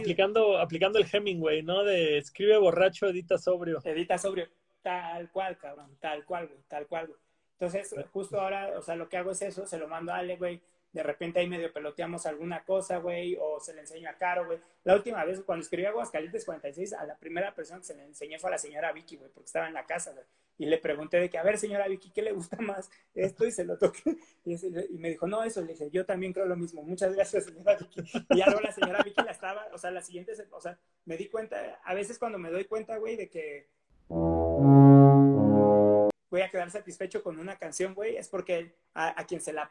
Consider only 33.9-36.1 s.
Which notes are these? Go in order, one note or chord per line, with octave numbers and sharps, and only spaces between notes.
E2
C#3
G#2